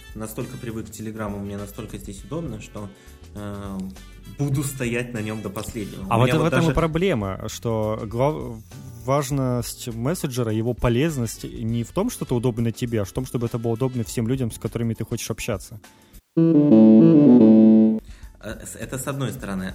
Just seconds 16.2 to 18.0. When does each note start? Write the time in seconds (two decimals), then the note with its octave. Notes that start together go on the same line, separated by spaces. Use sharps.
16.37 E3
16.54 D3
16.71 A2
17.01 E3
17.14 D3
17.27 B2
17.40 A2